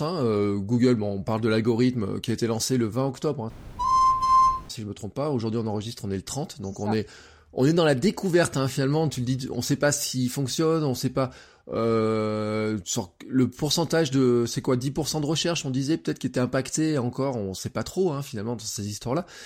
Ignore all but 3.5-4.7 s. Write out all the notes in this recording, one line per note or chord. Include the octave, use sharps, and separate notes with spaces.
B5
C6
C6